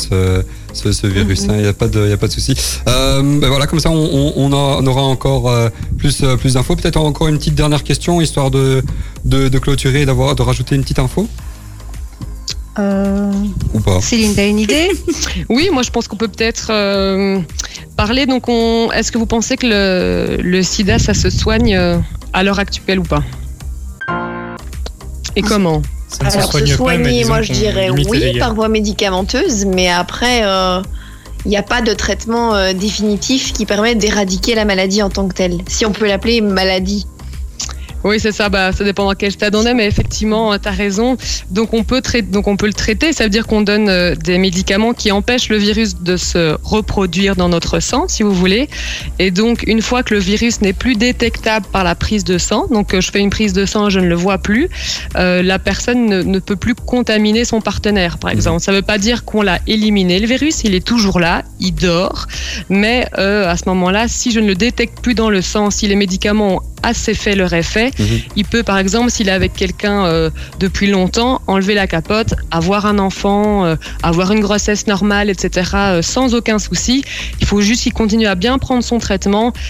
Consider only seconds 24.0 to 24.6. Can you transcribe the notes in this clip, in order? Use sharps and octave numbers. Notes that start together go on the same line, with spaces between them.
G6
A#1 A#2 F3 C6 F6